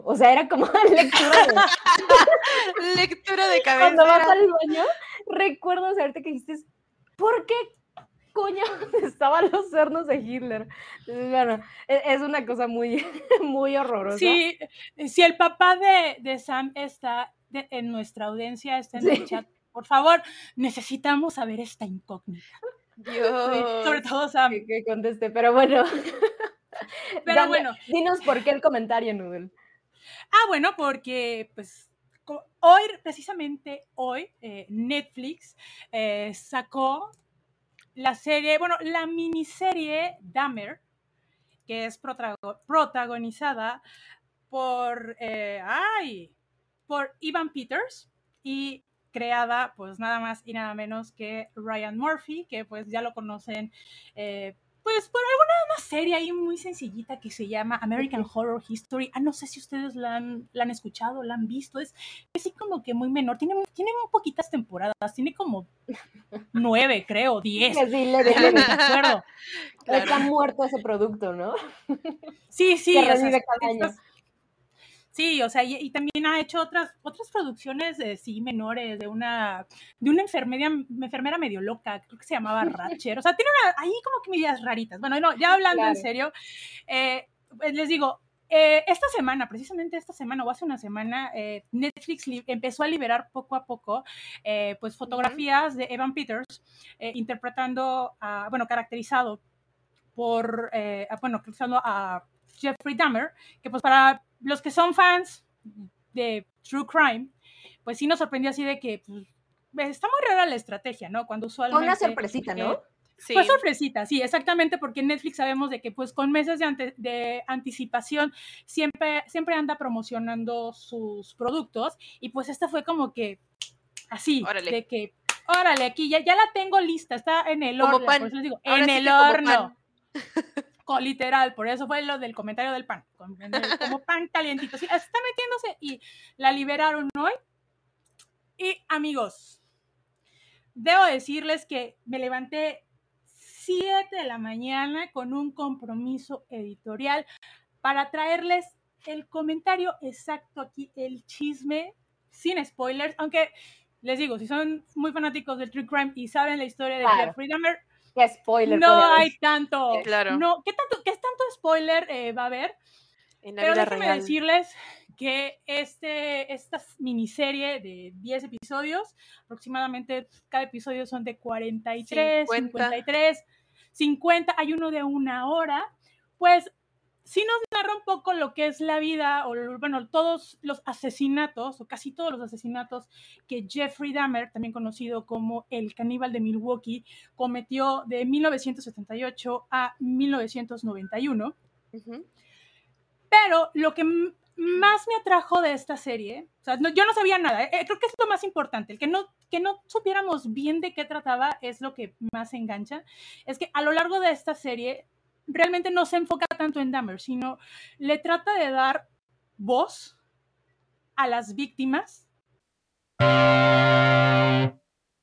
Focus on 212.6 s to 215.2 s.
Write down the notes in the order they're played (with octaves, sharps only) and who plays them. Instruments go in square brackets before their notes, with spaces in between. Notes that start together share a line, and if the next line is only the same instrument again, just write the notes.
[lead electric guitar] C3 [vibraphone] D5 C6 [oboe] F5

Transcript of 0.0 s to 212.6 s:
O sea, era como lectura de... lectura de cabeza. Cuando vas al baño, recuerdo saberte que dijiste, ¿por qué coño estaban los hornos de Hitler? Bueno, e-, es una cosa muy, muy horrorosa. Sí, si el papá de, de Sam está en nuestra audiencia, está en el chat, por favor, necesitamos saber esta incógnita. Dios. sobre todo Sam. Que, que conteste, pero bueno. Pero bueno. Dinos por qué el comentario, Noodle. Ah, bueno, porque pues hoy, precisamente hoy, eh, Netflix eh, sacó la serie, bueno, la miniserie Dahmer, que es protago- protagonizada por, eh, ay, por Ivan Peters y creada pues nada más y nada menos que Ryan Murphy, que pues ya lo conocen pues por alguna una serie ahí muy sencillita que se llama American Horror History. Ah, no sé si ustedes la han, la han escuchado, la han visto. Es así como que muy menor. Tiene, tiene muy poquitas temporadas. Tiene como nueve, creo, diez. Que sí, le deben- me acuerdo. Claro. Está muerto ese producto, ¿no? Sí, sí. que revive cada estas- año. Sí, o sea, y, y también ha hecho otras, otras producciones, eh, sí, menores, de una, de una enfermera, enfermera medio loca, creo que se llamaba Ratcher. O sea, tiene una, ahí como que medidas raritas. Bueno, no, ya hablando en serio, eh, pues les digo, eh, esta semana, precisamente esta semana o hace una semana, eh, Netflix li- empezó a liberar poco a poco, eh, pues, fotografías de Evan Peters interpretando, a, bueno, caracterizado por, a- bueno, caracterizando a Jeffrey Dahmer, que pues para los que son fans de True Crime, pues sí nos sorprendió así de que pues, está muy rara la estrategia, ¿no? Cuando usualmente... Una sorpresita, ¿no? eh, Sí. Fue sorpresita, sí, exactamente, porque en Netflix sabemos de que pues con meses de, ante- de anticipación siempre, siempre anda promocionando sus productos y pues esta fue como que así, Órale. de que, órale, aquí ya, ya la tengo lista, está en el Como horno, pan. por eso les digo, Ahora en sí el horno. Con- literal, por eso fue lo del comentario del pan, con- como pan calientito, sí, está metiéndose y la liberaron hoy. Y amigos, debo decirles que me levanté 7 de la mañana con un compromiso editorial para traerles el comentario exacto aquí, el chisme, sin spoilers, aunque les digo, si son muy fanáticos del True Crime y saben la historia de Claro. Jeffrey Dahmer, Qué spoiler. no hay tanto, Sí, claro. no, ¿qué tanto, qué tanto spoiler eh, va a haber? En la Pero vida déjenme real. decirles que este, esta miniserie de 10 episodios, aproximadamente cada episodio son de 43, 50. 53, 50, hay uno de una hora, pues sí nos narra un poco lo que es la vida, o bueno, todos los asesinatos, o casi todos los asesinatos que Jeffrey Dahmer, también conocido como el caníbal de Milwaukee, cometió de 1978 a 1991. Ujú. Pero lo que más me atrajo de esta serie, o sea, no- yo no sabía nada, eh, creo que es lo más importante, el que no, que no supiéramos bien de qué trataba es lo que más engancha, es que a lo largo de esta serie realmente no se enfoca tanto en Dahmer, sino le trata de dar voz a las víctimas